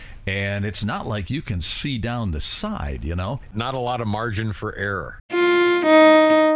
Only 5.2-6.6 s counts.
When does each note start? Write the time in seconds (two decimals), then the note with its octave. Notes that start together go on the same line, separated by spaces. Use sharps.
5.32 F4
5.87 D#4